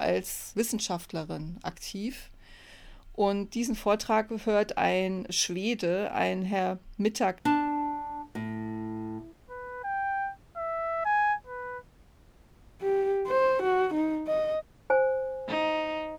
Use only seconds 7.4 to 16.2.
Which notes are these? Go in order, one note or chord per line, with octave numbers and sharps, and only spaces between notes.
D4 A5
A2
B4
G5
E5
G#5
B4
G4
C5
F#4
D#4
D#5
C5 G#5
D#4